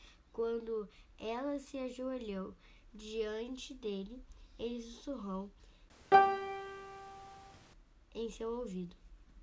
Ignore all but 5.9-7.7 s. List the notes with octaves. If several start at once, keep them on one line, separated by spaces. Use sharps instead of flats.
G4 G5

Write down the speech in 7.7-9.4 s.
em seu ouvido: